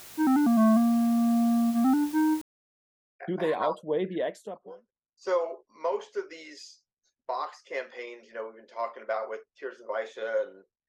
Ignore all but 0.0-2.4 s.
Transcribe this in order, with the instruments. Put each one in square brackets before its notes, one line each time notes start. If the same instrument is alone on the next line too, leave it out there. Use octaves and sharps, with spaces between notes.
[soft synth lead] D#4
C4
D4
A#3
A3
A#3
A#3
C4
D4
D#4